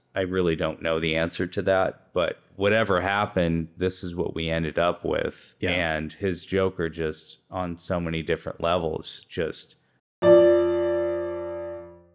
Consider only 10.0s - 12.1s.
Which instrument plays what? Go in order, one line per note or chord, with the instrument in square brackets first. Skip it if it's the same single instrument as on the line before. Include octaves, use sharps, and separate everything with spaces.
[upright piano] F2 D5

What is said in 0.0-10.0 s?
I really don't know the answer to that, but whatever happened, this is what we ended up with. Yeah. And his Joker just on so many different levels just